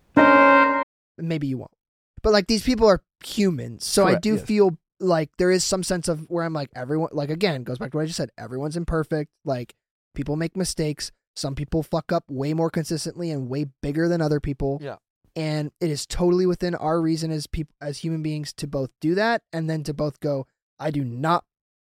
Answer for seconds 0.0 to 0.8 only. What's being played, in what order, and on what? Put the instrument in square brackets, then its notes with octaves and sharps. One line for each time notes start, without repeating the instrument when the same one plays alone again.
[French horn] C#4 [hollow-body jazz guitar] D4 D#5 [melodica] A#4 C5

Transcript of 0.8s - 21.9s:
Maybe you won't, but like these people are humans, so I do yes. feel like there is some sense of where I'm like everyone, like again, goes back to what I just said. Everyone's imperfect. Like people make mistakes. Some people fuck up way more consistently and way bigger than other people. Yeah. And it is totally within our reason as people as human beings to both do that and then to both go, I do not